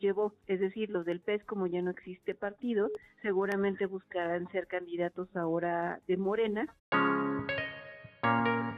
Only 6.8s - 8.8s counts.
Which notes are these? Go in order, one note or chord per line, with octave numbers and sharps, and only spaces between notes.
C#3 F3 G#3 C#4 C#5
C#5
D#5
A#2 A#3 C#4 C#5
A#4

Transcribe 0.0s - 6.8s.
llevó. Es decir, los del PES, como ya no existe partido, seguramente buscarán ser candidatos ahora de Morena.